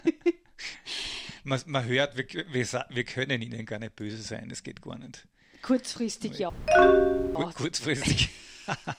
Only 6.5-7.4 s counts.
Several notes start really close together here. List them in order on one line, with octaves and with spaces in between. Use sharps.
D#5 F5 F#4 C#4 G4